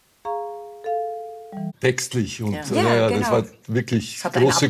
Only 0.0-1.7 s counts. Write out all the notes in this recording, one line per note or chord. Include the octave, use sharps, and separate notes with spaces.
G#4 F5 A#5 C#6
A4 F5
E3 G3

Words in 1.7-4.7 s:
Textlich und ja. Ja, ja, das genau. war wirklich einen große.